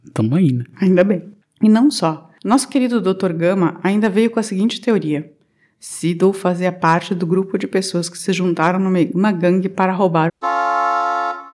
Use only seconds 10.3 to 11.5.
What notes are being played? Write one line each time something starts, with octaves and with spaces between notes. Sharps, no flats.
C#4 F4 A4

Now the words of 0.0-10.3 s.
tamo aí, né? Ainda bem. E não só. Nosso querido Dr. Gama ainda veio com a seguinte teoria. Siddle fazia parte do grupo de pessoas que se juntaram numa uma gangue para roubar